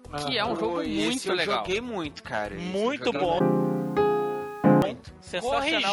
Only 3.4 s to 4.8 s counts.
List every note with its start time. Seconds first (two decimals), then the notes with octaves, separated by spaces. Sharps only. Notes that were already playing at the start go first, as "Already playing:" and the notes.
Already playing: D3 F3 G#3 C4 G4
3.97 G#4
4.64 D3 F3 G#3 C4